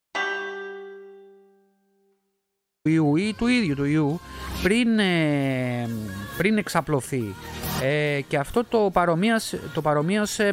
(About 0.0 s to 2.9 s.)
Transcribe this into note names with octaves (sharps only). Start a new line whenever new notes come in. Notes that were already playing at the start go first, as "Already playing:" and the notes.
G3 F#4 G4